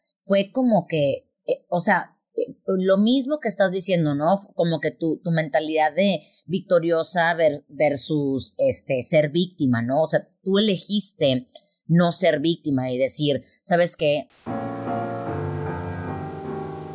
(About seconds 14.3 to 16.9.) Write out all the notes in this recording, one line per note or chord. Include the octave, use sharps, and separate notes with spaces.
A#1 A2 F3 A#3 C#4
A#1 A2 F3 A#3 C#4
G1 F2 D3 F3
G1 F2 D3 F3
D2 C3 D#3 G3
D2 C3 D#3 G3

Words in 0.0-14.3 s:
fue como que, eh, o sea, lo mismo que estás diciendo, ¿no? Como que tu, tu mentalidad de victoriosa versus este, ser víctima, ¿no? O sea, tú elegiste no ser víctima y decir, ¿sabes qué?